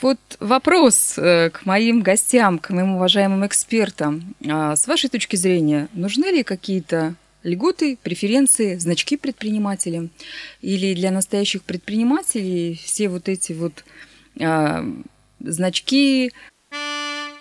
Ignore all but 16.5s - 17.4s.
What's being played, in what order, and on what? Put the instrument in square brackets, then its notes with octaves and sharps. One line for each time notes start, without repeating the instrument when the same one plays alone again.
[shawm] D4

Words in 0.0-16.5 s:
вот, вопрос э, к моим гостям, к моим уважаемым экспертам. А с вашей точки зрения, нужны ли какие-то льготы, преференции, значки предпринимателям? Или для настоящих предпринимателей все вот эти вот а, значки,